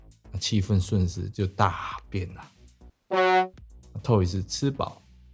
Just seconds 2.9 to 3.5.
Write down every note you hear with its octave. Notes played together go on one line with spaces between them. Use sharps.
F#3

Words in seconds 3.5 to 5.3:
Toys 吃饱